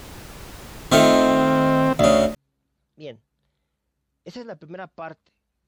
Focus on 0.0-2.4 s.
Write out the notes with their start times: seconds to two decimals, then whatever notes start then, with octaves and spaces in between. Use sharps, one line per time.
0.92 D#3 A3 C4 F4
1.99 D2 C#3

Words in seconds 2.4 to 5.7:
Bien, esa es la primera parte,